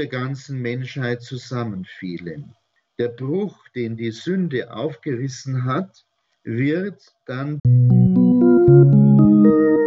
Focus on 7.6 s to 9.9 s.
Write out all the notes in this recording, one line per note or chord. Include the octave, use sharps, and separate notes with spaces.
B2
F#3
B3
F4
C#3
G#3
D#4
A#4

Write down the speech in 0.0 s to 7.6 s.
der ganzen Menschheit zusammenfiele. Der Bruch, den die Sünde aufgerissen hat, wird dann